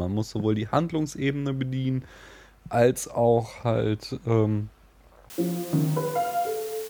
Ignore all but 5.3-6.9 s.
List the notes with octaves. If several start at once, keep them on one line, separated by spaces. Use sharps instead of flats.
F3
D#3
B4
F5
A4